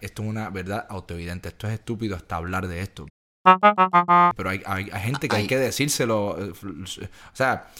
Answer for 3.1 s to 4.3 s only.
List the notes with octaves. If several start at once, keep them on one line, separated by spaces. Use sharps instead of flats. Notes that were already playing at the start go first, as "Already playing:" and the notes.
F#3
G#3
F#3
F3
F3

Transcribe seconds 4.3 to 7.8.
Pero hay, hay, gente que hay, que decírselo. Eh, o sea...